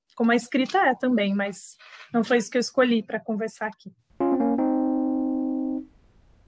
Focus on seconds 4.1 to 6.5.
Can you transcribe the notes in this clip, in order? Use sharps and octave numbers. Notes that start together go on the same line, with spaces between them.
C#4 F4
C4
A#3 C#4
C4 D#4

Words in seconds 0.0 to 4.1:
Como a escrita é também, mas não foi isso que eu escolhi para conversar aqui